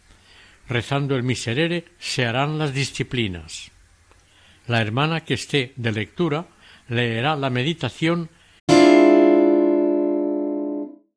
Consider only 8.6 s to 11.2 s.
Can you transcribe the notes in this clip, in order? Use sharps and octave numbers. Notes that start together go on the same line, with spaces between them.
G#3 C4 D4 E4 F4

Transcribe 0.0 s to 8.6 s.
rezando el miserere, se harán las disciplinas. La hermana que esté de lectura leerá la meditación